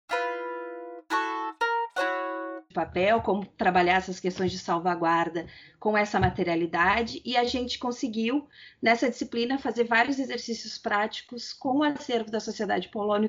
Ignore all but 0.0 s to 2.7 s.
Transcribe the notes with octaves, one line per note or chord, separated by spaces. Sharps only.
E4 F4 B4
E4 F#4 A4 C#6
A#4
E4 F#4 C#5 F#5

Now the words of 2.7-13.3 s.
papel, como trabalhar essas questões de salvaguarda com essa materialidade, e a gente conseguiu nessa disciplina fazer vários exercícios práticos com o acervo da Sociedade Polônio,